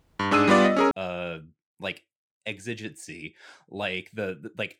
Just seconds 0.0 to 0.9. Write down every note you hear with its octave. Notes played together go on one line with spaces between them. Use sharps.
G2
G#2 D4 G#4 E6 D#7
G3 B3 F4 D5
D#5
C#4 G#4 A#4